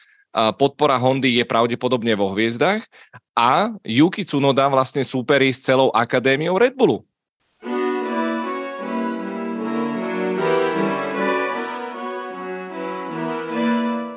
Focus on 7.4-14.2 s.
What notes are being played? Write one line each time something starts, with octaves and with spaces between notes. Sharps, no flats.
B3 D4 F#4
A#3 E4 B4 D5
C#4 F#4 C#5
G3 A#3 C#4 E4 B4
G3 A#3 E4
D3 A#3 C#4 E4 A#4
F#3 A#3 D4
E3 B3 E4 G4 A#4
D3 G3 C#4 E4
C#4 F#4 B4 D5
B3 E4 A#4
B3 F#4 C#5
F#3 C#4 F#4
F#3 C#4 E4 B4
E3 B3 E4 A#4
A#3 E4 B4 D5